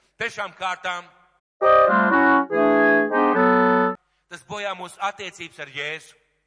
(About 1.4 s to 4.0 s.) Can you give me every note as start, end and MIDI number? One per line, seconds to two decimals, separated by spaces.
1.61 1.87 67
1.61 1.87 72
1.61 1.87 74
1.61 1.87 75
1.88 2.06 53
1.88 2.06 55
1.88 2.06 57
1.88 2.06 60
1.88 2.06 62
1.88 2.06 65
2.11 2.38 54
2.11 2.38 61
2.11 2.38 64
2.11 2.38 66
2.51 3.04 52
2.51 3.04 57
2.51 3.04 62
2.51 3.04 68
3.10 3.33 56
3.10 3.33 59
3.10 3.33 62
3.10 3.33 63
3.10 3.33 67
3.10 3.33 72
3.34 3.86 54
3.34 3.86 59
3.34 3.86 69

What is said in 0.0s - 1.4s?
Tiešām kārtām